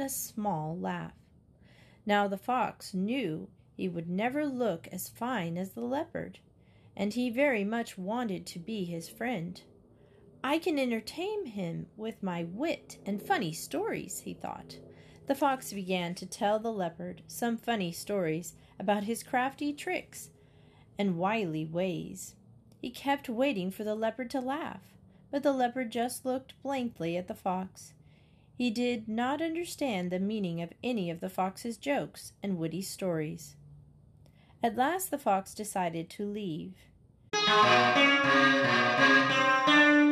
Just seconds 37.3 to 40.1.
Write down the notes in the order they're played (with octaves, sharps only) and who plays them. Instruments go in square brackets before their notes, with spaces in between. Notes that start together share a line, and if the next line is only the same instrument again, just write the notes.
[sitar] G#4
G#3
A#2
C#4
C3
A#2
C3
C4
D4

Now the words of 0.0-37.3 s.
a small laugh. Now the fox knew he would never look as fine as the leopard, and he very much wanted to be his friend. I can entertain him with my wit and funny stories, he thought. The fox began to tell the leopard some funny stories about his crafty tricks and wily ways. He kept waiting for the leopard to laugh, but the leopard just looked blankly at the fox. He did not understand the meaning of any of the fox's jokes and witty stories. At last the fox decided to leave.